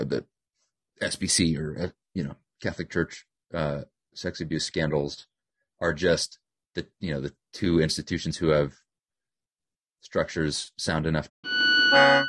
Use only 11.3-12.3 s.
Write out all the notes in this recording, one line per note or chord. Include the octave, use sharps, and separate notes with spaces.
F#6
C#3 B3 C#4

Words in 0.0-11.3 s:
know the sbc or uh, you know catholic church uh sex abuse scandals are just the you know the two institutions who have structures sound enough